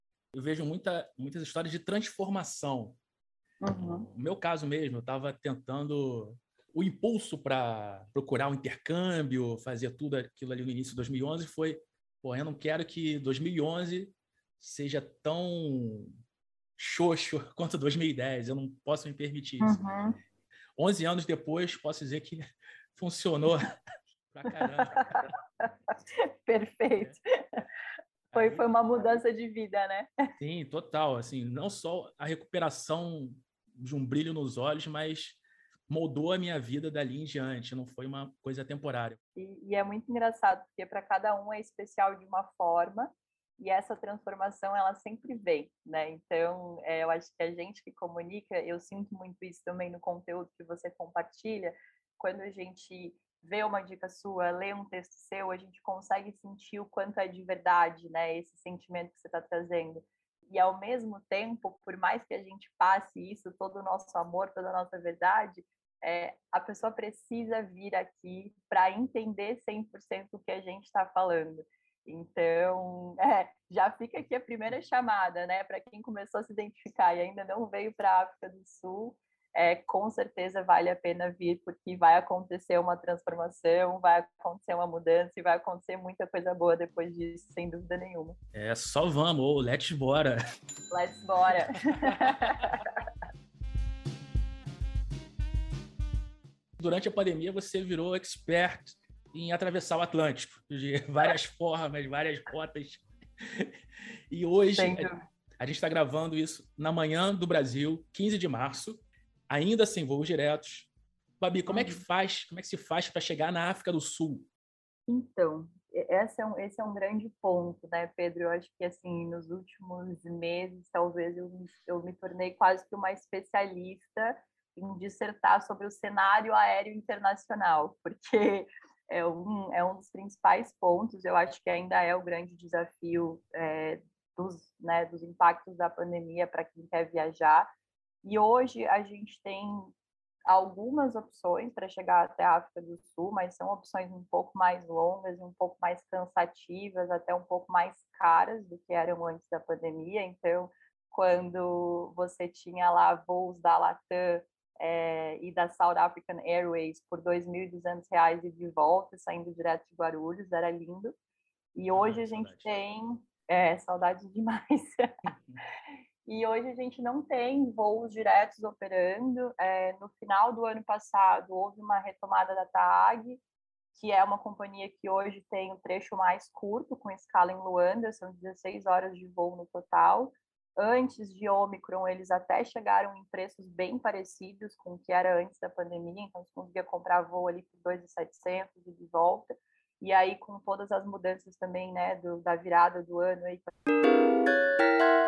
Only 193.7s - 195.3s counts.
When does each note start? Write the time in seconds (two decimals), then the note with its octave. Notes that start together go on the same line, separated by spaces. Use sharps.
193.87 D4 A#4
194.03 C4 E4 G4 G#4 B4 F5
194.46 C#5 F#6 G#6 A6
194.79 E4 A#4 G5 F6 A#6 B6
195.00 E5 F#5 C6 F#6 G#6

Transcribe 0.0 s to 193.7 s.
Eu vejo muita, muitas histórias de transformação. Uhum. No meu caso mesmo, eu estava tentando o impulso para procurar um intercâmbio, fazer tudo aquilo ali no início de 2011 foi, pô, eu não quero que 2011 seja tão xoxo quanto 2010. Eu não posso me permitir isso. Uhum. 11 anos depois, posso dizer que funcionou pra caramba. Perfeito. Foi, foi uma mudança de vida, né? Sim, total. Assim, não só a recuperação de um brilho nos olhos, mas moldou a minha vida dali em diante. Não foi uma coisa temporária. E, e é muito engraçado, porque para cada um é especial de uma forma e essa transformação ela sempre vem, né? Então, é, eu acho que a gente que comunica, eu sinto muito isso também no conteúdo que você compartilha, quando a gente vê uma dica sua, lê um texto seu, a gente consegue sentir o quanto é de verdade, né? Esse sentimento que você está trazendo. E ao mesmo tempo, por mais que a gente passe isso, todo o nosso amor, toda a nossa verdade, é, a pessoa precisa vir aqui para entender 100% o que a gente está falando. Então, é, já fica aqui a primeira chamada, né, para quem começou a se identificar e ainda não veio para a África do Sul, é, com certeza vale a pena vir, porque vai acontecer uma transformação, vai acontecer uma mudança e vai acontecer muita coisa boa depois disso, sem dúvida nenhuma. É, só vamos, ou let's bora. Let's bora. Durante a pandemia, você virou expert em atravessar o Atlântico, de várias formas, várias rotas. E hoje a, a, gente está gravando isso na manhã do Brasil, 15 de março, ainda sem voos diretos. Babi, como é que uhum. faz? Como é que se faz para chegar na África do Sul? Então, esse é, um, esse é um grande ponto, né, Pedro? Eu acho que, assim, nos últimos meses, talvez eu, eu me tornei quase que uma especialista em dissertar sobre o cenário aéreo internacional, porque é um, é um dos principais pontos, eu acho que ainda é o grande desafio é, dos, né, dos impactos da pandemia para quem quer viajar. E hoje a gente tem algumas opções para chegar até a África do Sul, mas são opções um pouco mais longas, um pouco mais cansativas, até um pouco mais caras do que eram antes da pandemia. Então, quando você tinha lá voos da Latam é, e da South African Airways por R$ 2.200 e de volta, saindo direto de Guarulhos, era lindo. E hoje ah, a gente tem... É, saudade demais. e hoje a gente não tem voos diretos operando. É, no final do ano passado, houve uma retomada da TAG, que é uma companhia que hoje tem o um trecho mais curto, com escala em Luanda, são 16 horas de voo no total. Antes de Omicron, eles até chegaram em preços bem parecidos com o que era antes da pandemia, então você conseguia comprar voo ali por 2.700 e de volta. E aí, com todas as mudanças também, né, do, da virada do ano aí com